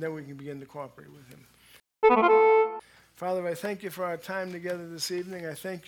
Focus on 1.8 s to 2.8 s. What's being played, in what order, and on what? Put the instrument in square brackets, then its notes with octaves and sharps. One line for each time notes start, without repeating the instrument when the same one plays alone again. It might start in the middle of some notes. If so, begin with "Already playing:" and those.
[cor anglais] A4
B3
A3
F4
A4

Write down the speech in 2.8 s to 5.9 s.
Father, I thank you for our time together this evening. I thank